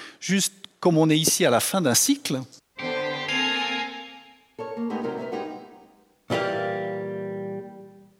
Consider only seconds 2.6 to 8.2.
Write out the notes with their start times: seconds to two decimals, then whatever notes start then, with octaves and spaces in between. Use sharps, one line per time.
2.79 D3 B3 G4 C5
3.29 A#3 C4 A4 G#5 F7
4.59 A4 A#4 C#5
4.77 A#3
4.90 G#3 A3 B3 D#4 G4
5.03 C3 F#3 A3 D#4 A#4 C5
5.18 A#4 B4 C#5 E5
5.32 F#3 G#3 B3 C4 D#4 G4
6.30 A#2 E3 G3 A#3 F5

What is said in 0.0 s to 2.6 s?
juste comme on est ici à la fin d'un cycle